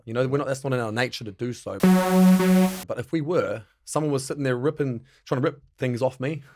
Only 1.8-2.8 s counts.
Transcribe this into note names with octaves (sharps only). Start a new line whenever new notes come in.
F#3
F#3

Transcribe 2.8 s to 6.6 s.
But if we were, someone was sitting there ripping, trying to rip things off me,